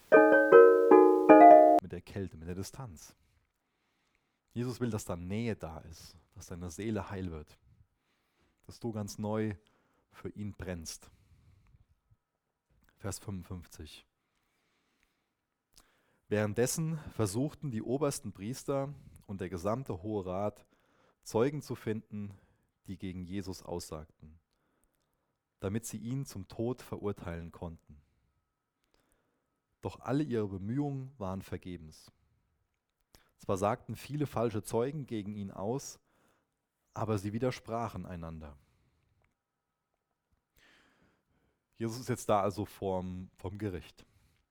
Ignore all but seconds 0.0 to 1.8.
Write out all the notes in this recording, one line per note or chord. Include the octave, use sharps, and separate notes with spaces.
D#4 A4 C#5 D#5
C#5
F#4 A#4 C#5
D#4 F#4 A4
D#4 A4 C5 D#5
F5
D#5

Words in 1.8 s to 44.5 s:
mit der Kälte, mit der Distanz? Jesus will, dass da Nähe da ist, dass deine Seele heil wird, dass du ganz neu für ihn brennst. Vers 55. Währenddessen versuchten die obersten Priester und der gesamte Hohe Rat Zeugen zu finden, die gegen Jesus aussagten, damit sie ihn zum Tod verurteilen konnten. Doch alle ihre Bemühungen waren vergebens. Zwar sagten viele falsche Zeugen gegen ihn aus, aber sie widersprachen einander. Jesus ist jetzt da also vorm, vom Gericht,